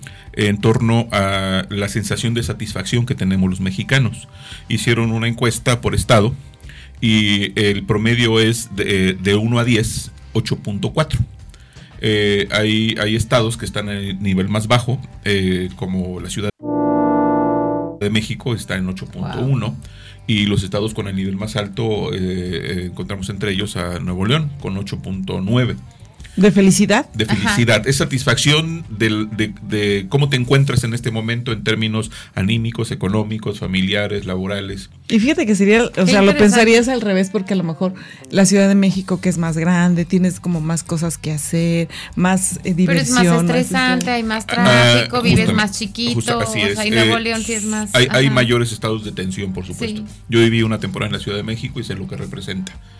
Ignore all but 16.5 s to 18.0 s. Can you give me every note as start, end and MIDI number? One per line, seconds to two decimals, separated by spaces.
16.63 17.95 34
16.63 17.95 46
16.63 17.95 52
16.63 17.95 62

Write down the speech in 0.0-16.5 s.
en torno a la sensación de satisfacción que tenemos los mexicanos. Hicieron una encuesta por estado y el promedio es de, de 1 a 10 8.4. Eh, hay, hay estados que están en el nivel más bajo, eh, como la Ciudad